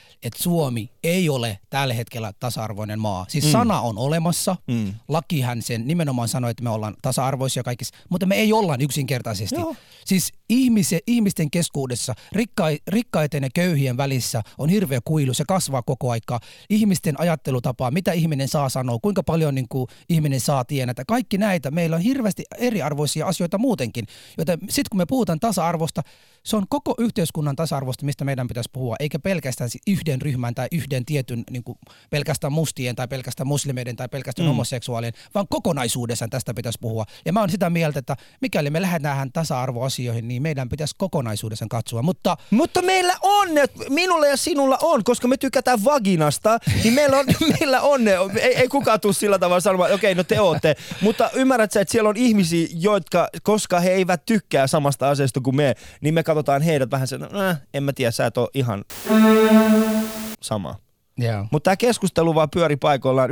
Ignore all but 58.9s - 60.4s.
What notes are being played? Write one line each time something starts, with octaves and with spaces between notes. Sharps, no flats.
A3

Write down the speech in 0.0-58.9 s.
että Suomi ei ole tällä hetkellä tasa-arvoinen maa. Siis mm. sana on olemassa, Mm. lakihan sen nimenomaan sanoi, että me ollaan tasa-arvoisia kaikissa, mutta me ei olla yksinkertaisesti. Joo. Siis ihmise, ihmisten keskuudessa, rikkai, rikkaiden ja köyhien välissä on hirveä kuilu, se kasvaa koko aikaa. Ihmisten ajattelutapa, mitä ihminen saa sanoa, kuinka paljon niin kuin, ihminen saa tienata, kaikki näitä. Meillä on hirveästi eriarvoisia asioita muutenkin. Joten sitten kun me puhutaan tasa-arvosta, se on koko yhteiskunnan tasa-arvosta, mistä meidän pitäisi puhua, eikä pelkästään yhden ryhmän tai yhden tietyn niin kuin, pelkästään mustien tai pelkästään muslimeiden tai pelkästään mm. homoseksuaalien, vaan kokonaisuudessaan tästä pitäisi puhua. Ja mä oon sitä mieltä, että mikäli me lähdetään tasa-arvoasioihin, niin meidän pitäisi kokonaisuudessaan katsoa. Mutta Mutta meillä on minulla ja sinulla on, koska me tykätään vaginasta, niin meillä on, meillä on ne. Ei, ei kukaan tule sillä tavalla sanomaan, okei, no te ootte. Mutta ymmärrät sä, että siellä on ihmisiä, jotka, koska he eivät tykkää samasta asiasta kuin me, niin me katsotaan heidät vähän sen, äh, en mä tiedä, sä et ole ihan